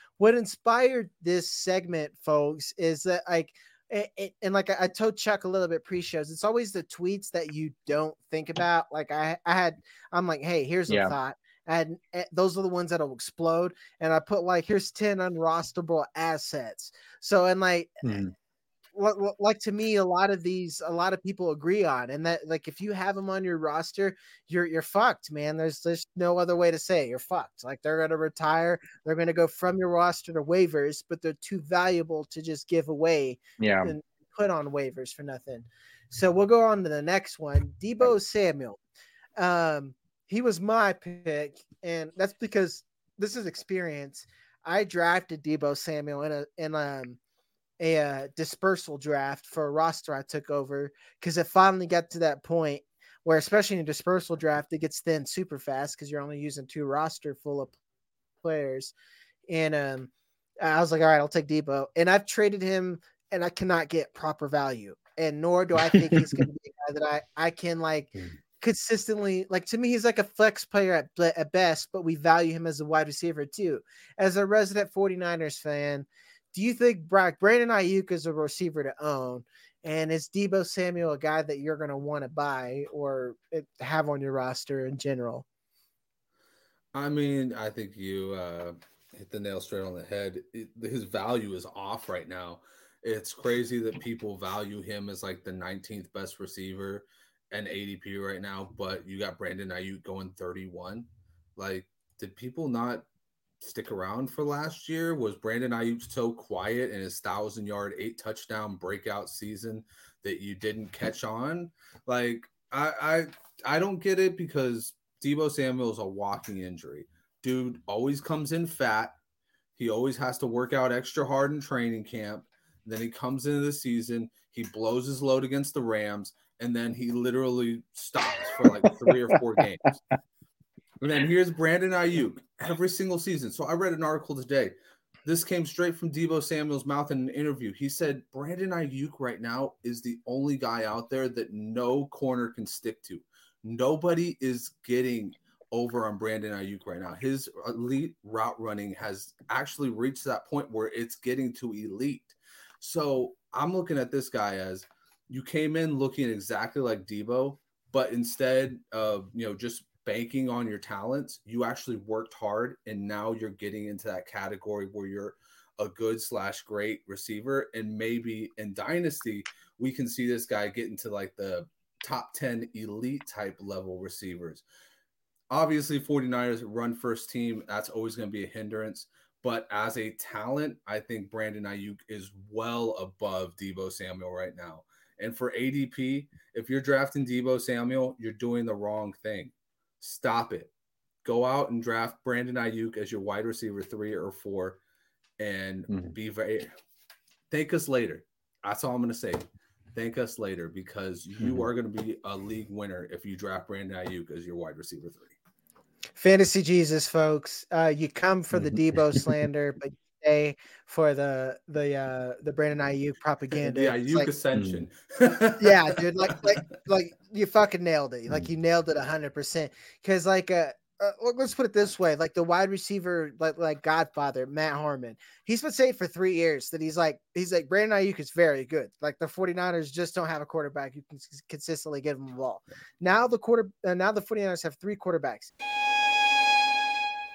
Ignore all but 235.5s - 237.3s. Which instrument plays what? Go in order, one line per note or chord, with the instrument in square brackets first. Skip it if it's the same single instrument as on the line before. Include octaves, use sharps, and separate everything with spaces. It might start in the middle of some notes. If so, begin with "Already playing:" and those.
[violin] G#5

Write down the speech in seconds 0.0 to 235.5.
what inspired this segment, folks, is that like it, and like I, told Chuck a little bit pre-shows, it's always the tweets that you don't think about. Like I, I had, I'm like, hey, here's a yeah. thought, and, and, those are the ones that'll explode. And I put like, here's ten unrosterable assets. So and like, mm. Like, like to me, a lot of these, a lot of people agree on, and that like if you have them on your roster, you're you're fucked, man. There's there's no other way to say it. you're fucked. Like they're gonna retire, they're gonna go from your roster to waivers, but they're too valuable to just give away. Yeah. And put on waivers for nothing. So we'll go on to the next one. Deebo Samuel. Um, he was my pick, and that's because this is experience. I drafted Deebo Samuel in a in um, a, uh, dispersal draft for a roster I took over because it finally got to that point where, especially in a dispersal draft, it gets thin super fast because you're only using two roster full of players. And um, I was like, all right, I'll take Deebo, and I've traded him, and I cannot get proper value, and nor do I think he's going to be a guy that I I can like hmm consistently like to me he's like a flex player at, at best but we value him as a wide receiver too. As a resident 49ers fan do you think Brock Brandon Aiyuk is a receiver to own? And is Deebo Samuel a guy that you're going to want to buy or eh, have on your roster in general? I mean I think you uh, hit the nail straight on the head. It, his value is off right now. It's crazy that people value him as like the 19th best receiver and ADP right now, but you got Brandon Aiyuk going 31. Like, did people not stick around for last year? Was Brandon Aiyuk so quiet in his thousand yard, eight touchdown breakout season that you didn't catch on? Like, I I I don't get it because Deebo Samuel is a walking injury. Dude always comes in fat. He always has to work out extra hard in training camp. Then he comes into the season, he blows his load against the Rams, and then he literally stops for like three or four games. And then here's Brandon Aiyuk every single season. So I read an article today. This came straight from Deebo Samuel's mouth in an interview. He said Brandon Aiyuk right now is the only guy out there that no corner can stick to. Nobody is getting over on Brandon Aiyuk right now. His elite route running has actually reached that point where it's getting to elite. So I'm looking at this guy as you came in looking exactly like Deebo, but instead of you know just banking on your talents, you actually worked hard, and now you're getting into that category where you're a good slash great receiver, and maybe in dynasty we can see this guy get into like the top 10 elite type level receivers. Obviously, 49ers run first team, that's always going to be a hindrance. But as a talent, I think Brandon Aiyuk is well above Deebo Samuel right now. And for ADP, if you're drafting Deebo Samuel, you're doing the wrong thing. Stop it. Go out and draft Brandon Aiyuk as your wide receiver three or four, and mm-hmm. be very. Thank us later. That's all I'm going to say. Thank us later because you mm-hmm. are going to be a league winner if you draft Brandon Aiyuk as your wide receiver three. Fantasy Jesus, folks. Uh, you come for the mm-hmm. Slander, but day for the the uh the Brandon Aiyuk propaganda. Yeah, Aiyuk like, ascension. yeah, dude, like like like you fucking nailed it. Like you nailed it hundred percent. Because like uh, uh, let's put it this way: like the wide receiver, like like Godfather Matt Harmon, he's been saying for three years that he's like he's like Brandon Aiyuk is very good. Like the 49ers just don't have a quarterback who can consistently give them the ball. Now the quarter uh, now the 49ers have three quarterbacks.